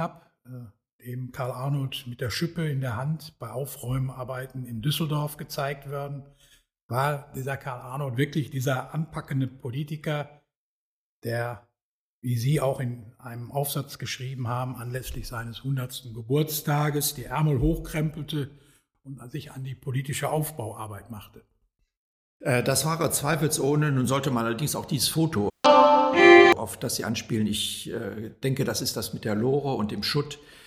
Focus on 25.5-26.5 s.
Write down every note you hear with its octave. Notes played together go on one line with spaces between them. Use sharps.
C4 D4
F4 G4